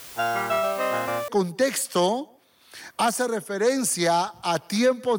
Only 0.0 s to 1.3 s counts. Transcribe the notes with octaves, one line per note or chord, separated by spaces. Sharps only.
A#2 F5
G3
G3 E5
G3
C4 D#5
A#2
A#2 D5